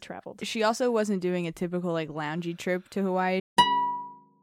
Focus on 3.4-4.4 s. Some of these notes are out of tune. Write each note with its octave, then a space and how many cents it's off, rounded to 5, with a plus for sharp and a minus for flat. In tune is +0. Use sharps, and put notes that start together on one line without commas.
B5 -25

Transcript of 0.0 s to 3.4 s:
I traveled. She also wasn't doing a typical like loungy trip to Hawaii.